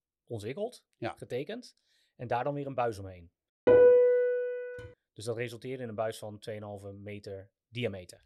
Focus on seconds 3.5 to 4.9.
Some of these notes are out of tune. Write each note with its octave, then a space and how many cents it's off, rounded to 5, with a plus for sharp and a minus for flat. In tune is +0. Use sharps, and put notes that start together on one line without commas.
B4 -5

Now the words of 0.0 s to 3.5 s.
ontwikkeld, ja. getekend. En daar dan weer een buis omheen.